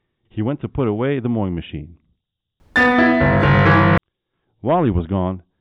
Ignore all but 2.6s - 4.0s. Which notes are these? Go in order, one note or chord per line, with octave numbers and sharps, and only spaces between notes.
B3 A6
E4
G1
G1
E3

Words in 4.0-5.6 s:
While he was gone,